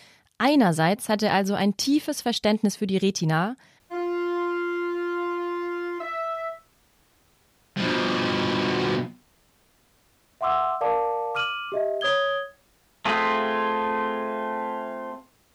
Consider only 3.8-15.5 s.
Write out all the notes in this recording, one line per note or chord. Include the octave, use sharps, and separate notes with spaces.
F4
E5
B2 F3
E5 F#5 C6 D6 E6
A#4 D5 F5 A5 D6
D6 F6 D#7 F#7
G4 D#5 E5
C#5 D#6 G#6 G7
A3 C4 F4 G#4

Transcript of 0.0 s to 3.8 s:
Einerseits hatte er also ein tiefes Verständnis für die Retina,